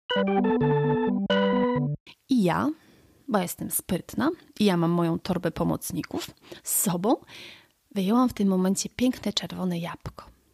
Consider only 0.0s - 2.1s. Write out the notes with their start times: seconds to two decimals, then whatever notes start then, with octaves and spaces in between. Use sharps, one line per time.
0.10 B4 B5
0.16 G3
0.27 G4 G5
0.38 B3
0.44 A4 A5
0.61 D3 A4 A5
0.84 B3
1.07 G3
1.30 G3 B4 B5
1.53 B3
1.76 D3